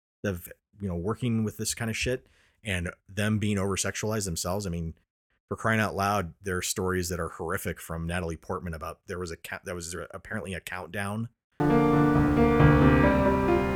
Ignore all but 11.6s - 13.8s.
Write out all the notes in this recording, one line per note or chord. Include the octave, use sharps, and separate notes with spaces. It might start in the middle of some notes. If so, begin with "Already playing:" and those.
Already playing: D3 F3
A#3
D3
D2
A#3
D2
C3
G3
G3
F4